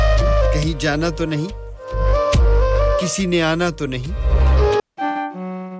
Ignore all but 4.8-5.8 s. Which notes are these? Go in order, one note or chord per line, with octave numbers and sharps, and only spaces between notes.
D4 G5
F#3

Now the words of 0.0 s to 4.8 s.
کہیں جانا تو نہیں، کسی نے آنا تو نہیں،